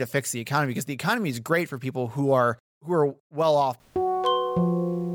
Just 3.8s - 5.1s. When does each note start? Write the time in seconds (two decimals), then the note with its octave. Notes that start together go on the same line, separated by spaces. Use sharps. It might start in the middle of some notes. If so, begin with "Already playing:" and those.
3.96 F#4
4.24 B4 C6 G7
4.56 F3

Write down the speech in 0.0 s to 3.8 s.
to fix the economy because the economy is great for people who are who are well off